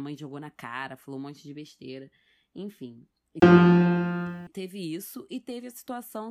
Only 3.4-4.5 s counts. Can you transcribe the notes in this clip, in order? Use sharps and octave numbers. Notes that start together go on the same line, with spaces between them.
F3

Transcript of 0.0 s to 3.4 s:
mãe jogou na cara, falou um monte de besteira, enfim. E